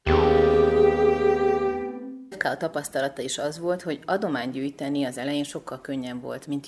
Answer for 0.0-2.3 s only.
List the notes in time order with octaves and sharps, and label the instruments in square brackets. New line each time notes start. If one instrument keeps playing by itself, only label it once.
[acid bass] D#2 [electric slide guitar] A3 B3 C4 [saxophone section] G4 [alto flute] G#4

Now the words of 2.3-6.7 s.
FK tapasztalata is az volt, hogy adomány gyűjteni az elején sokkal könnyen volt, mint